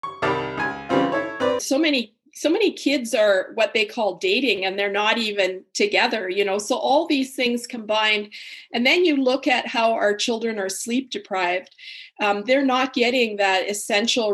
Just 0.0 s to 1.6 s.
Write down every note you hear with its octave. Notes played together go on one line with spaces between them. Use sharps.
C#6
C2 D#3 G3 A5 D6
C#2 G#5
C#3 E3 G3 C4 F4
E4 A4 C#5
C4 B4 D5